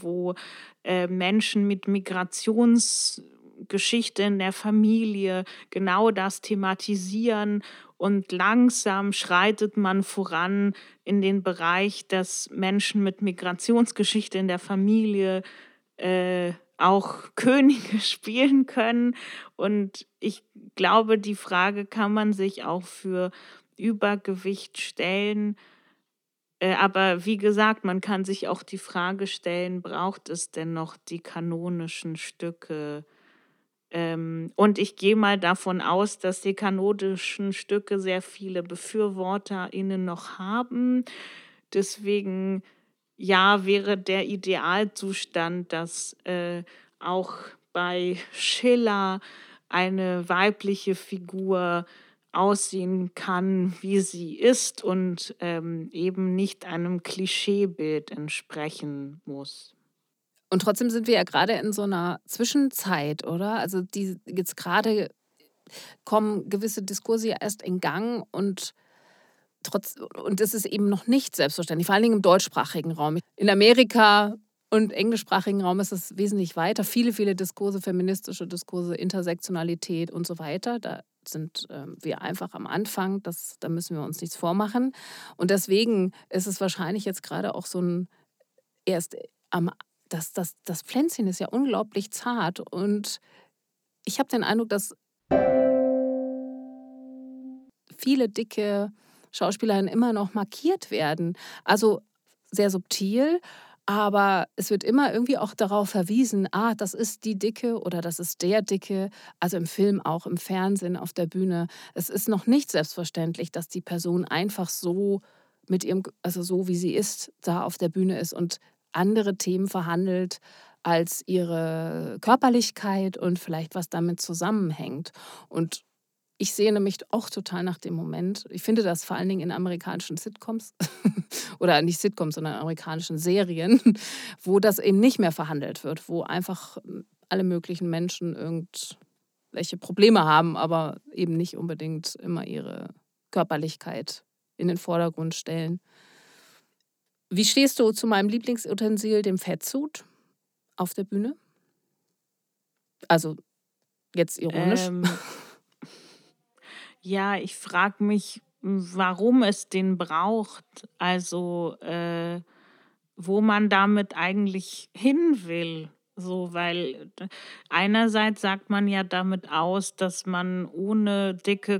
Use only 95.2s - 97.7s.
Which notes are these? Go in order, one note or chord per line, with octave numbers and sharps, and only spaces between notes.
C4 C5 D5 E5 F#5 G5